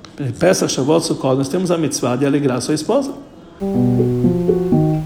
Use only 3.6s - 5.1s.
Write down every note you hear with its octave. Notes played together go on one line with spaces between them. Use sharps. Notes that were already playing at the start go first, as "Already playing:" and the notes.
Already playing: G3
B2
F#4
F3
F#4
D#3